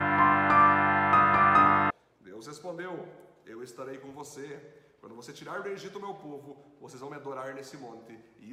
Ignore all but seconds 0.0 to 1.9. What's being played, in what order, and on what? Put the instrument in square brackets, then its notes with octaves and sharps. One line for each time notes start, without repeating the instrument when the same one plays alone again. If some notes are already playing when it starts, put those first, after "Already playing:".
Already playing: [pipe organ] G2 D3 G3 D4 F4
[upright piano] C6
D6
D#6
D6
D#6